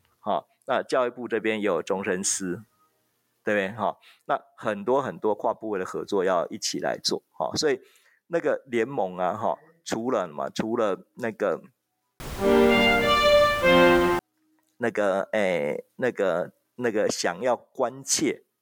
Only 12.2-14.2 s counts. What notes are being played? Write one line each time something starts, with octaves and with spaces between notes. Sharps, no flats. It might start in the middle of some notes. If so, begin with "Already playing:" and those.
G3 A#3 D4
F5
D5
F3 C4 C5